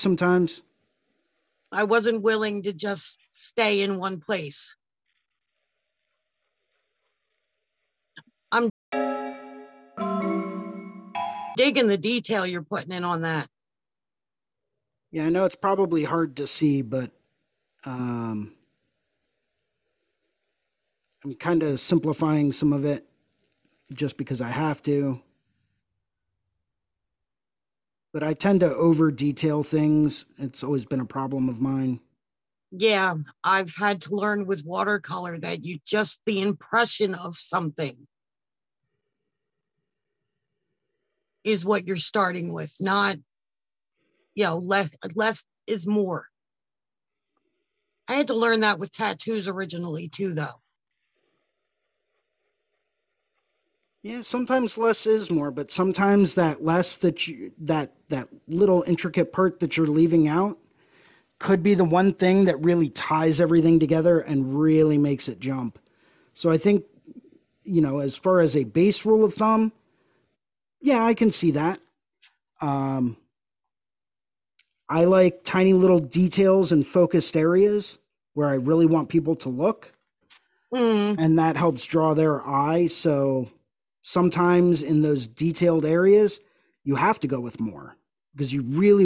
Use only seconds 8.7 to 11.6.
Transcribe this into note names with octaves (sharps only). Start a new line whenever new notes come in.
C4 G#4 C#5 D5 F5
G3 A3 G4 F5 C6
F#3 E4 G4
F5 G5 G#5 B5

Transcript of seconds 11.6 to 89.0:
digging the detail you're putting in on that. Yeah, I know it's probably hard to see, but um, I'm kind of simplifying some of it just because I have to. But I tend to over detail things. It's always been a problem of mine. Yeah, I've had to learn with watercolor that you just the impression of something is what you're starting with, not you know, less less is more. I had to learn that with tattoos originally too, though. Yeah, sometimes less is more, but sometimes that less that you that that little intricate part that you're leaving out could be the one thing that really ties everything together and really makes it jump. So I think you know, as far as a base rule of thumb, yeah, I can see that. Um, I like tiny little details and focused areas where I really want people to look Mm, and that helps draw their eye. So sometimes in those detailed areas, you have to go with more because you really